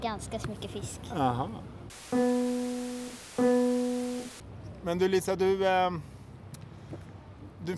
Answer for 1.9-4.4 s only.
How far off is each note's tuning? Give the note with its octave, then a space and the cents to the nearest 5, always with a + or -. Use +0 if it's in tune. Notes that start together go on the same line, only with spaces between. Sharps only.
B3 +0
B3 +0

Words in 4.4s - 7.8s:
Men du Lisa, du, eh, du